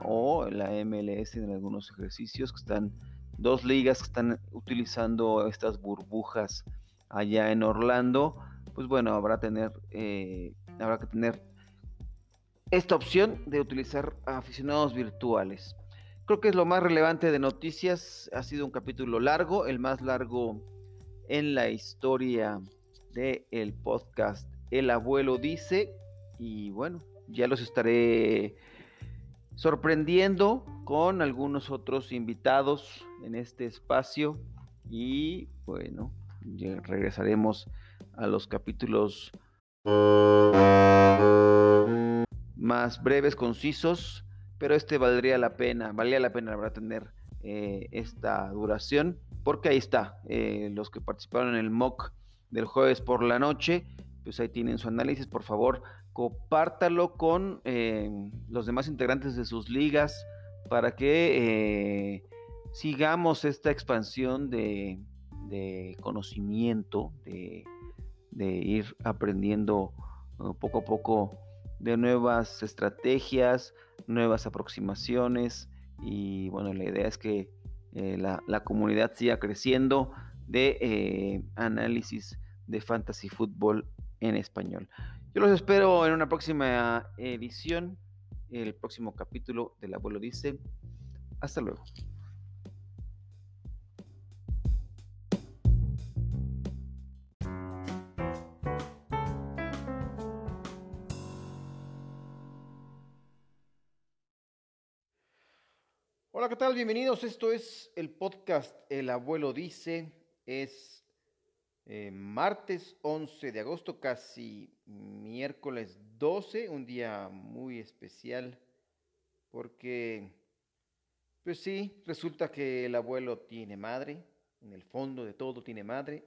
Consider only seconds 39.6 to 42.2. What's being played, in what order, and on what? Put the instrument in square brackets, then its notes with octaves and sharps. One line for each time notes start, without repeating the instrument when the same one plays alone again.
[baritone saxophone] G#2
G2
G#2
A#2